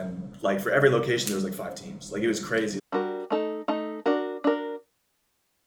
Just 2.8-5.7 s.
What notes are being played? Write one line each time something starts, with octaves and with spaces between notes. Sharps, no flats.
G3 D4 F#4 A#4
A3 D#4 A4
A3 D#4 A4
D4 F#4 A#4
D4 F#4 A#4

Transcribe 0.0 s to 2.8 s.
And like for every location, there was like five teams. Like it was crazy.